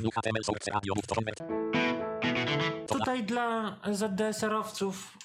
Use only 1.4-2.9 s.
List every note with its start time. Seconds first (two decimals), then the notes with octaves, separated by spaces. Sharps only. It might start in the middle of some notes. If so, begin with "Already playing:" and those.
Already playing: E3
1.49 A3 E4 A4
1.74 B2 E3
1.99 A3 E4 A4
2.24 B2 E3
2.36 B2
2.48 D3 A3 E4 A4
2.61 E3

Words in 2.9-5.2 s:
to. Tutaj dla ZDSR-owców